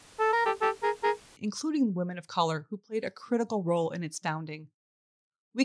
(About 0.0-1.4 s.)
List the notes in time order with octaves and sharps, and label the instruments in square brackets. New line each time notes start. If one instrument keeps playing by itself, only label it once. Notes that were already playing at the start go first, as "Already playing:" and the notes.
[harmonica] A4
A#4
G4 A4
G4 A4
G#4 A#4
G#4 A#4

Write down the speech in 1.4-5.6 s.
including women of color, who played a critical role in its founding. We